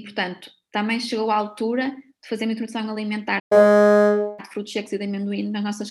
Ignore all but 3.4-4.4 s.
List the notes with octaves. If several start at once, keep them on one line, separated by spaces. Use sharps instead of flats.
G#3